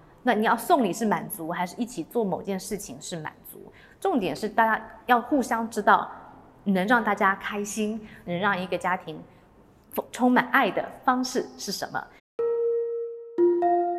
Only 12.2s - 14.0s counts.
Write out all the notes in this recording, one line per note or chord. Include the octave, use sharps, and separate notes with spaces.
A#4
F4
F5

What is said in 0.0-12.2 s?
那你要送礼是满足，还是一起做某件事情是满足？重点是大家要互相知道，能让大家开心，能让一个家庭充满爱的方式是什么？